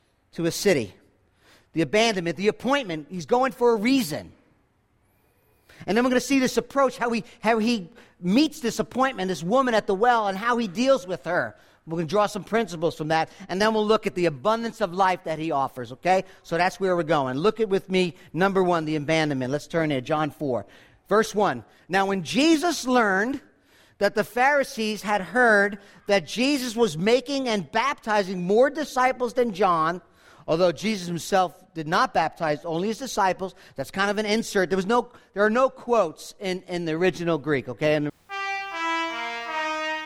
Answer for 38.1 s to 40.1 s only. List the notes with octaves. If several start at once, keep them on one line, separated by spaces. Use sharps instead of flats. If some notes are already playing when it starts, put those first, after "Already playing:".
G4
E4
A#3
D#4